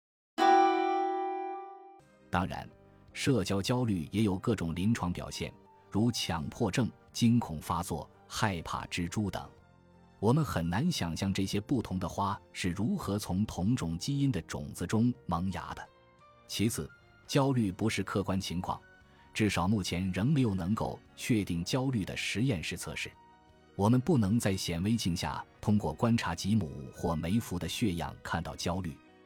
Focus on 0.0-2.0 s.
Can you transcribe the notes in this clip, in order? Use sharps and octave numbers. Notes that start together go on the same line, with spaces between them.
E4 F#4 G4 D6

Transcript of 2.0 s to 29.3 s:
当然，社交焦虑也有各种临床表现。如强迫症、惊恐发作、害怕蜘蛛等，我们很难想象这些不同的花是如何从同种基因的种子中萌芽的。其次，焦虑不是客观情况，至少目前仍没有能够确定焦虑的实验室测试。我们不能在显微镜下通过观察吉姆或梅芙的血样看到焦虑。